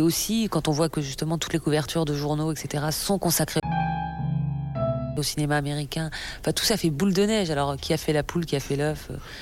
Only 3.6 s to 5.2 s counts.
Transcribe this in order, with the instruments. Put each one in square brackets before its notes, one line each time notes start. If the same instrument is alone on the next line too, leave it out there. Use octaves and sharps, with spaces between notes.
[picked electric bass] C#2 C#3 E3 A#3 [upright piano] G#5
[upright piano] G5
G#5
[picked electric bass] C#2 C#3 E3 A#3
[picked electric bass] C#2 B2 G#3 B3 [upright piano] E5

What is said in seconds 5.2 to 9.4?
au cinéma américain. Enfin tout ça fait boule de neige. Alors qui a fait la poule, qui a fait l'œuf euh,